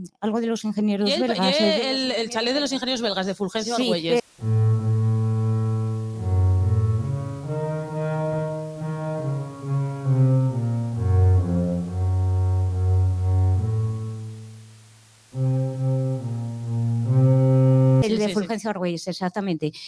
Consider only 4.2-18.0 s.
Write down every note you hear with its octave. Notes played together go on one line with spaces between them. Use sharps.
A2
A2
F#2
A2
C#3
D#3
D#3
D#3
C#3
C#3
C3
A#2
F#2
F2
F#2
F#2
F#2
A2
C3
C3
A#2
A#2
C3